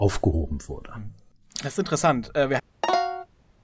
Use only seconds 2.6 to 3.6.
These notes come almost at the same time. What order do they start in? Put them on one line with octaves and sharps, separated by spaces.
A#5 F#4 F5